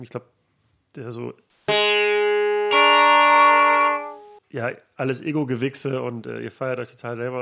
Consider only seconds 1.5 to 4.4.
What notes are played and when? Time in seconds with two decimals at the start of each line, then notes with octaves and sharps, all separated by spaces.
1.68 G#3
2.72 D4 A#4 C#6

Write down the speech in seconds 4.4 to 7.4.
ja, alles Ego-Gewichse und äh, ihr feiert euch total selber.